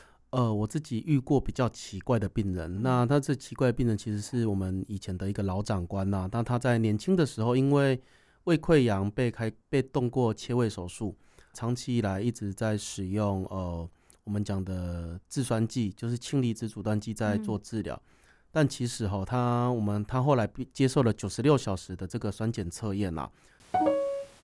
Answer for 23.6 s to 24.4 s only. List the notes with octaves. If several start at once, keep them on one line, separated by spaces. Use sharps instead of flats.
F#5
D#4
C#5